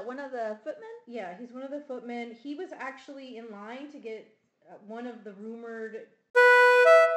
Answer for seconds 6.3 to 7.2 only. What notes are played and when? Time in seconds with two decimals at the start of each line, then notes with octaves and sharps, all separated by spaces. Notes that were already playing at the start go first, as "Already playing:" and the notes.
6.36 B4
6.85 E5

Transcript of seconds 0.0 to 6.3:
one of the footmen. yeah, he's one of the footmen. He was actually in line to get uh, one of the rumored